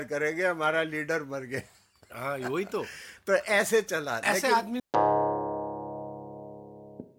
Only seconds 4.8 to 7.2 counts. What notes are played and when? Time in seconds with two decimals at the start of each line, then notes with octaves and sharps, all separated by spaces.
4.94 C#2 G#2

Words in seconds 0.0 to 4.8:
करेंगे हमारा लीडर मर गए हाँ वही तो। तो ऐसे चला। ऐसे आदमी